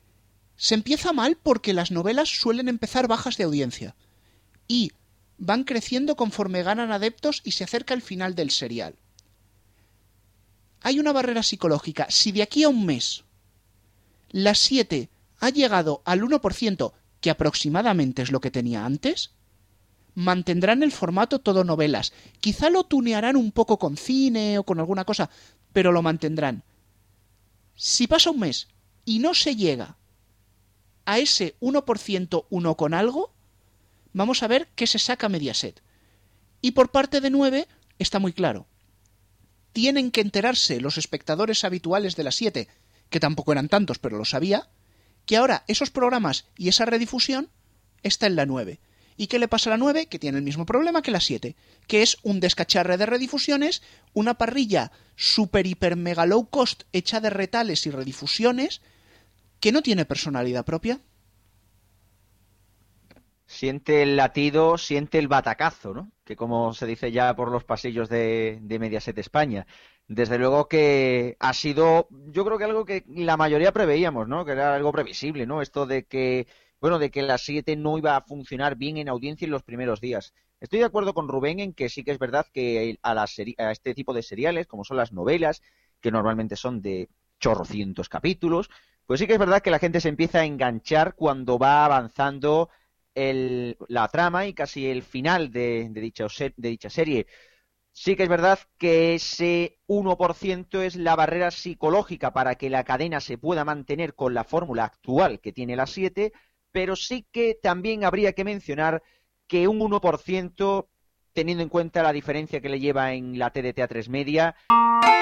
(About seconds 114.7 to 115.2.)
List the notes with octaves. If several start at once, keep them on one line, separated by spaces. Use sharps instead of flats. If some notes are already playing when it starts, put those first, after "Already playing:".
Already playing: A#3
F4 A4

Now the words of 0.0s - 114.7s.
Se empieza mal porque las novelas suelen empezar bajas de audiencia y van creciendo conforme ganan adeptos y se acerca el final del serial. Hay una barrera psicológica. Si de aquí a un mes las 7 ha llegado al 1%, que aproximadamente es lo que tenía antes, mantendrán el formato todo novelas. Quizá lo tunearán un poco con cine o con alguna cosa, pero lo mantendrán. Si pasa un mes y no se llega a ese 1% uno con algo, vamos a ver qué se saca Mediaset. Y por parte de 9 está muy claro. Tienen que enterarse los espectadores habituales de las 7, que tampoco eran tantos, pero lo sabía, que ahora esos programas y esa redifusión está en la 9. ¿Y qué le pasa a la 9? Que tiene el mismo problema que la 7, que es un descacharre de redifusiones, una parrilla super hiper mega low cost hecha de retales y redifusiones que no tiene personalidad propia. Siente el latido, siente el batacazo, ¿no? Que como se dice ya por los pasillos de, de Mediaset España. Desde luego que ha sido, yo creo que algo que la mayoría preveíamos, ¿no? Que era algo previsible, ¿no? Esto de que bueno, de que la 7 no iba a funcionar bien en audiencia en los primeros días. Estoy de acuerdo con Rubén en que sí que es verdad que a, a este tipo de seriales, como son las novelas, que normalmente son de chorrocientos capítulos, pues sí que es verdad que la gente se empieza a enganchar cuando va avanzando la trama y casi el final de, dicha, de dicha serie. Sí que es verdad que ese 1% es la barrera psicológica para que la cadena se pueda mantener con la fórmula actual que tiene la 7, pero sí que también habría que mencionar que un 1%, teniendo en cuenta la diferencia que le lleva en la TDT a 3 media,